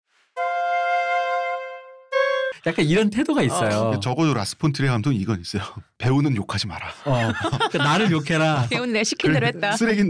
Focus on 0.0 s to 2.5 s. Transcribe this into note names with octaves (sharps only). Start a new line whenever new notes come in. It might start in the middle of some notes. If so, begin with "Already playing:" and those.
C5 F5
C5 C#5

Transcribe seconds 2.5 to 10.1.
약간 이런 태도가 있어요. 적어도 라스폰트레 감독은 이건 있어요. 배우는 욕하지 마라. 어. 그러니까 나를 욕해라. 배우는 내가 시킨 대로 했다. 쓰레기는